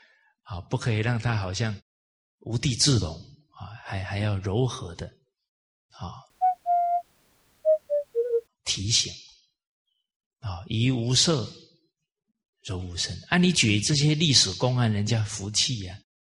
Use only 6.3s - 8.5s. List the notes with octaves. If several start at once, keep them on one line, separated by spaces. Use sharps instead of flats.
F#5
F5
D#5
D5
A#4
B4
A#4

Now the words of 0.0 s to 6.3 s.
啊，不可以让他好像无地自容啊，还还要柔和的啊